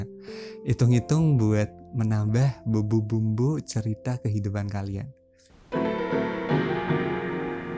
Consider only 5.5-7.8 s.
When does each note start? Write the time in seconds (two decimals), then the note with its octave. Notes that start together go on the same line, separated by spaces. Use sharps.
5.72 A2 F#3 A3 C4 B4
5.85 A4
5.98 A#4
6.10 A2 F#3 A3 C4 A#4
6.49 F2 C3 D#3 F#3 A#3 G#4
6.69 G4
6.88 F2 C3 D#3 F#3 A#3